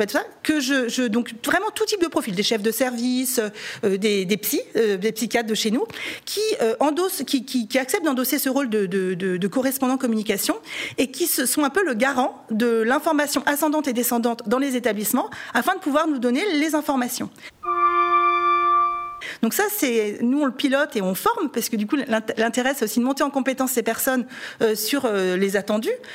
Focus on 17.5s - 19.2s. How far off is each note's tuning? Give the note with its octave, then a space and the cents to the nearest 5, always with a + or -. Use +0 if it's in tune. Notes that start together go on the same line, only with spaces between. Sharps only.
F4 +5 D6 +0